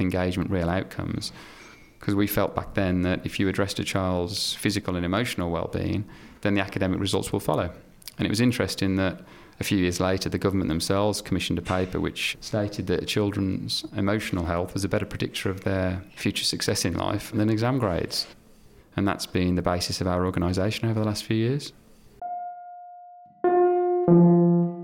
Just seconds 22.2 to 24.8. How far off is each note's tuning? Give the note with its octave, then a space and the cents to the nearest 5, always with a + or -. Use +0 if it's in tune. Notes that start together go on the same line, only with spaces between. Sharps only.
F5 +25
F4 +35
F3 -20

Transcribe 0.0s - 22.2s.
Engagement Real Outcomes because we felt back then that if you addressed a child's physical and emotional well-being, then the academic results will follow. And it was interesting that a few years later, the government themselves commissioned a paper which stated that children's emotional health was a better predictor of their future success in life than exam grades. And that's been the basis of our organisation over the last few years.